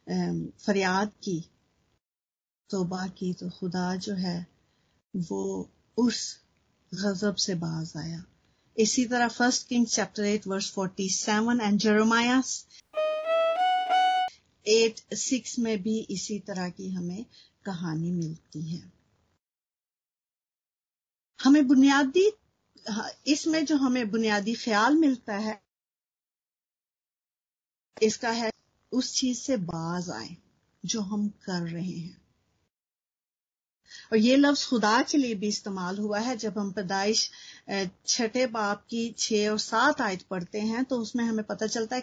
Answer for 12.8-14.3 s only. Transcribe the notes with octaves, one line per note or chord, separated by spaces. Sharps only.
D#5
E5
F#5
F#5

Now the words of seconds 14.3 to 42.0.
eight six में भी इसी तरह की हमें कहानी मिलती है। हमें बुनियादी इसमें जो हमें बुनियादी ख्याल मिलता है इसका है, उस चीज़ से बाज आए, जो हम कर रहे हैं। और ये लफ्ज खुदा के लिए भी इस्तेमाल हुआ है। जब हम पैदाइश छठे बाप की छह और सात आयत पढ़ते हैं तो उसमें हमें पता चलता है